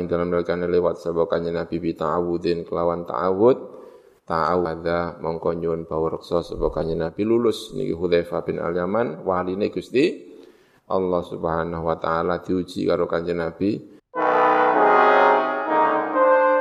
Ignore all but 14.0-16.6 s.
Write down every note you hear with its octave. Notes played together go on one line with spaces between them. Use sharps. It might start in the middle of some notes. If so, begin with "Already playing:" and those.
B1 D#3 A3 B4
C3 F#3 C#4 D#4 G#4
C#2 D3 A#3 D#4
D4 C5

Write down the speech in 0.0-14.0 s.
ing dalam lewat sapa kanjeng Nabi bi ta'awudin kelawan ta'awud. Ta'awadha mongko nyuwun bawreksa sapa kanjeng Nabi lulus niki Hudzaifah bin Al-Yaman waline Gusti Allah Subhanahu wa taala diuji karo kanjeng Nabi